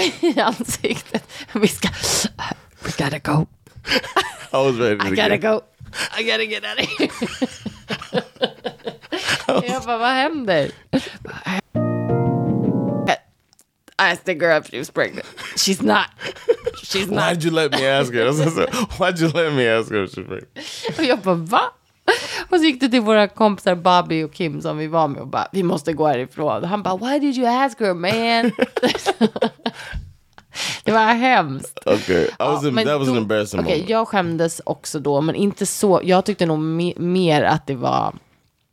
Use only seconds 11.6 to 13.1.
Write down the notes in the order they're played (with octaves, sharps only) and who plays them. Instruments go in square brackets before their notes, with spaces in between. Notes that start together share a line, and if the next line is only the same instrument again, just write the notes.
[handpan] A#2 F3 A#3 D4 F4 D#5
C3 F3 F4 A#4 F5
E3 A#3 C4 C#4
G3 A3 A#3 D#4
F#3 A3 C4 C#4 A4 B4
C4 D5